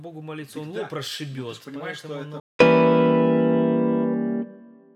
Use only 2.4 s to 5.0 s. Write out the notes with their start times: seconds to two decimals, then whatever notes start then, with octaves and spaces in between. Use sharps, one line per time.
2.60 E3 G3 A#3 C#4 E4 B4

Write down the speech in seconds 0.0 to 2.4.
Богу молиться, он Так да. лоб расшибет. Ну, ты понимаешь, что это